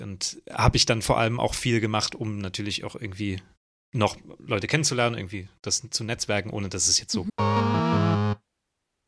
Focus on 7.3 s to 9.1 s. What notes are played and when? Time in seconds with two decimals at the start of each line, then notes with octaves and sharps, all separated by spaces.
7.39 G#2 A#4 C#5
7.56 A#3
7.74 E3
7.92 G#2